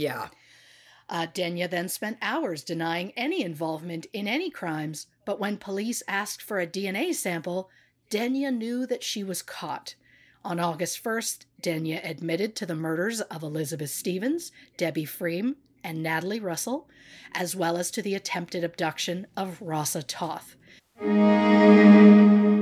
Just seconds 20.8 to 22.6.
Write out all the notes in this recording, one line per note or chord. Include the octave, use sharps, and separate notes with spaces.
G#3 A#3 D#4 G#4